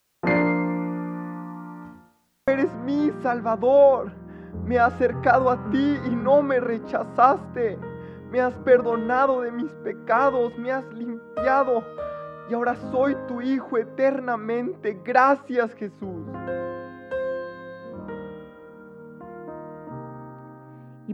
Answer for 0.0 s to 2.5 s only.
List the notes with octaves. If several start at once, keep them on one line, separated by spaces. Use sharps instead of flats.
F3 A#3 D4 C7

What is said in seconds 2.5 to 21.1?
eres mi Salvador. Me he acercado a ti y no me rechazaste. Me has perdonado de mis pecados, me has limpiado. Y ahora soy tu Hijo eternamente. Gracias Jesús. Y